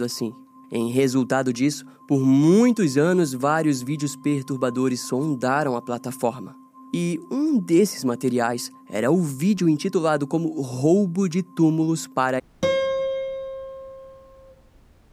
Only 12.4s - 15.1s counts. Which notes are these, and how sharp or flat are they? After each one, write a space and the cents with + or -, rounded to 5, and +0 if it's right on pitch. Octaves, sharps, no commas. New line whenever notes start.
C5 +35